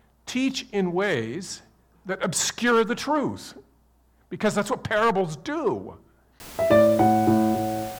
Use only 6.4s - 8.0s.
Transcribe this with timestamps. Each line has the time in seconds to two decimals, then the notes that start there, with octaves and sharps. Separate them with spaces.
6.59 E5
6.70 A2 D5
6.99 A2 F#5
7.27 A2
7.55 A2